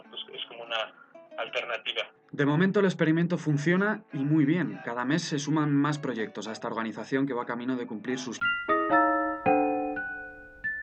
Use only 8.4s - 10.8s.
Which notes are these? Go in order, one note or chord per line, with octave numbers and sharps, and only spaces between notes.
F6 B6 F7
E4 G#4 D#5 D#6 A#6
D#4 C#5 F5 A#5 E6 A6
D4 A4 C5 F#5 G5 D#7
F#6
A6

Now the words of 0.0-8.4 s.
Pues es como una alternativa. De momento el experimento funciona y muy bien. Cada mes se suman más proyectos a esta organización que va camino de cumplir sus